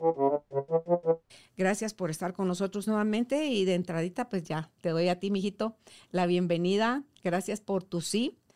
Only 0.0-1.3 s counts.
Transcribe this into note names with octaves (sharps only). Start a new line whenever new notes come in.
E3
C#3
D3
C#3
E3
F3
E3